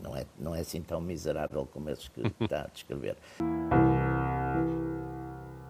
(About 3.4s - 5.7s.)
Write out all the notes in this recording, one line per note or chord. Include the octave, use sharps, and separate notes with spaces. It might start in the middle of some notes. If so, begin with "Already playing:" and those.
Already playing: E2 A#3 E4
C2 C3 E3
E3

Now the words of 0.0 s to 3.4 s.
não é, não é assim tão miserável como esses que está a descrever.